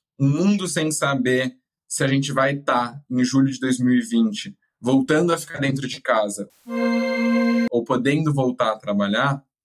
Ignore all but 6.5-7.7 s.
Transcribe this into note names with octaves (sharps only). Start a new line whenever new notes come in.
A#3 C5 C7